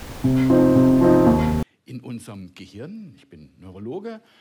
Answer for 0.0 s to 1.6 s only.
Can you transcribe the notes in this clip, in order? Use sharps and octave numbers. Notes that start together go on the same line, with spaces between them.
C3
F3 C4 D#4
C3
F3 C4 D#4
D#2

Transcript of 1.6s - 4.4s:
in unserem Gehirn? Ich bin Neurologe